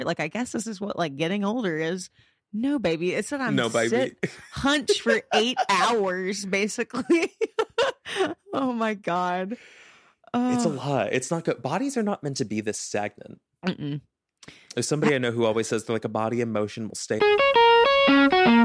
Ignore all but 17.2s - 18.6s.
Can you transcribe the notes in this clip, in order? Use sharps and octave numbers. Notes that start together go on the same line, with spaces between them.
G#4
C#5
A#4
C#5
C#4
F#4
A#3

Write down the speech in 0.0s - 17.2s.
Like, I guess this is what like getting older is. No, baby, it's that I'm No, baby. sit hunch for eight hours, basically. oh my god, It's a lot. It's not good. Bodies are not meant to be this stagnant. mm-mm. There's somebody I know who always says they're like a body in motion will stay